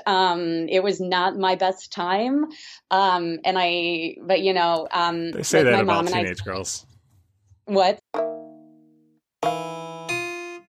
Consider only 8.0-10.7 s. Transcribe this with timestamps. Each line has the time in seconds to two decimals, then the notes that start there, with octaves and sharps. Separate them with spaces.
8.14 D#3 A#3 E5
9.43 D#3 E3 F5
10.09 F4 D#6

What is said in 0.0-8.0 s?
Um, it was not my best time. Um, and i but you know um, they say that about teenage I, girls what?